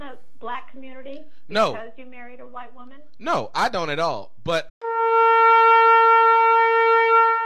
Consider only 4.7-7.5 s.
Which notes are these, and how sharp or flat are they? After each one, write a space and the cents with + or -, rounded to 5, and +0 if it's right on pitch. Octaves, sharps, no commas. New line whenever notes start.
A#4 -40